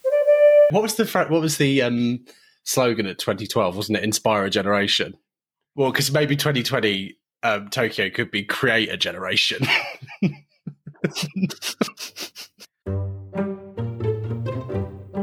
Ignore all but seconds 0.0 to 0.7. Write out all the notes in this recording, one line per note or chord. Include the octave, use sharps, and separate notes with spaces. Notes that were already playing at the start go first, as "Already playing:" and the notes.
C5
D5
D5